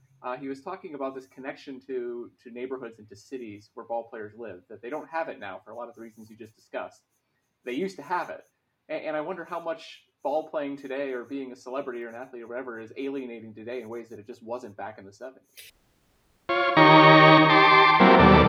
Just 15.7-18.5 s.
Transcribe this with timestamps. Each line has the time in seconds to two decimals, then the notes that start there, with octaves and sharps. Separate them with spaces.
16.49 F4 C#5
16.77 D#3 D#4 G4 C#5 A#5 C#6
17.50 G4 A5 C6 D6
18.00 F#3 G3 A#3 C4 E4
18.19 D#2 B2 G3 A4 D5